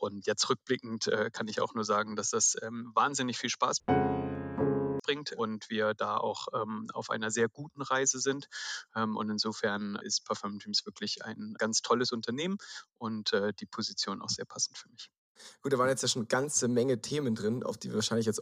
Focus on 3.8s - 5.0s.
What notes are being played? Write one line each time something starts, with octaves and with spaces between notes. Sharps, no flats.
F2 C#3 G#3 F#5
F2 C#3 G#3